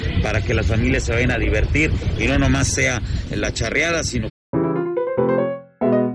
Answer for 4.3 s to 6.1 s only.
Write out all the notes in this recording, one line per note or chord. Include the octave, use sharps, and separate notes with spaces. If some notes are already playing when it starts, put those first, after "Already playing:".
C#3 E3 G3 E4
E4
F4
F4
B4
C5
C3 F3 A3 B4
C5
C#5
B2 G#3 B3 E5
D#5